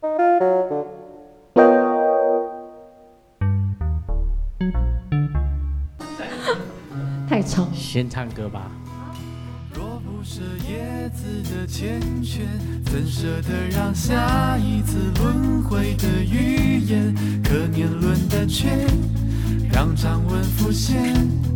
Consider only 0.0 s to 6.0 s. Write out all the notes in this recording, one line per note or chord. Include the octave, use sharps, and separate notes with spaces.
D#4
F4
F#3
D3
B3 F4 A#4 C#5 D#5 G5
G2
D#2
D1
F#3
A#1
D3
C#2